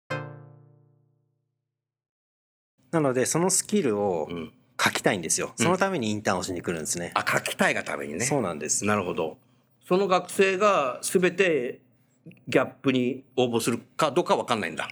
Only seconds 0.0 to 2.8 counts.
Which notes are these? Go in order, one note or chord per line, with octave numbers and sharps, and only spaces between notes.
A#2 D3 C5 D#7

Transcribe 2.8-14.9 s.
なので、そのスキルをうん。書きたいんですよ。そのためにインターンをしに来るんですね。あ、書きたいがためにね。そうなんです。なるほど。その学生が全てギャップに応募するかどうかわかんないんだ。